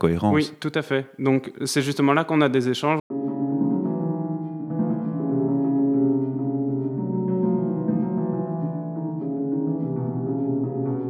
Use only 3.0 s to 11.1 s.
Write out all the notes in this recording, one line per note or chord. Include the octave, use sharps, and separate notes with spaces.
C#3
D3
C#3
D3
D#3
F3
F#3
E3
D#3
D3
E3
F3
E3
D3
D3
C#3
C3
C3
C#3
C#3
C#3
C3
C3
D3
C#3
C3
D3
F#3
F#3
F#3
F3
E3
D#3
E3
F3
F#3
E3
E3
E3
D3
D#3
D3
C#3
D3
D#3
E3
C3
B2
B2
C3
C#3
C3
B2
C#3
C3
B2